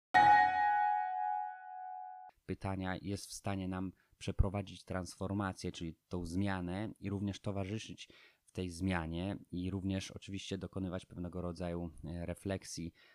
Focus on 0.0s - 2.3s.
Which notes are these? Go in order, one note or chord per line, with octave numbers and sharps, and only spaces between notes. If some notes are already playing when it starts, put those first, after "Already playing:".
F#5 G#5 A#6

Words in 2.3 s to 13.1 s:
pytania, jest w stanie nam przeprowadzić transformację, czyli tą zmianę i również towarzyszyć w tej zmianie i również oczywiście dokonywać pewnego rodzaju e, refleksji